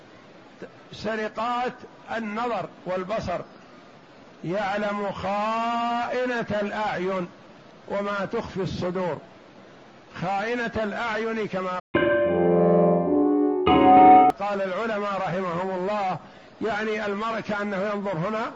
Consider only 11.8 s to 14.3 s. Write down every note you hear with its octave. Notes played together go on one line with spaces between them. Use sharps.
F4 D5 G6
F2 G3
D4 F#4 G#4
C3 G#3 C#4 D#4 F4 G#4 F#5
D#4 G#4 A4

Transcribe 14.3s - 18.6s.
قال العلماء رحمهم الله يعني المرء كأنه ينظر هنا